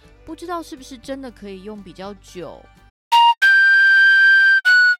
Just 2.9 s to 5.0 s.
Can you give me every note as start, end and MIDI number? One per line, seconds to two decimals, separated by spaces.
3.12 3.30 82
3.42 4.58 91
4.65 4.92 90